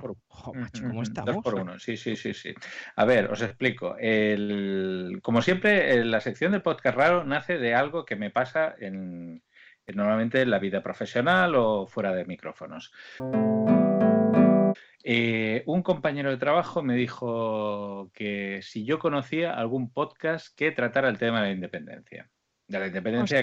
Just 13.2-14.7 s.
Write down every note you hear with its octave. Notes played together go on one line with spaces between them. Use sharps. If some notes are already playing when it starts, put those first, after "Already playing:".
Already playing: C3
A2
E3 G3 B3
A2
E3 G3 B3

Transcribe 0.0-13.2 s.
por uno. Jo, macho, Ujú, ¿cómo estamos? Dos por uno, sí, sí, sí, sí. A ver, os explico. El- como siempre, eh, la sección del podcast raro nace de algo que me pasa en normalmente en la vida profesional o fuera de micrófonos.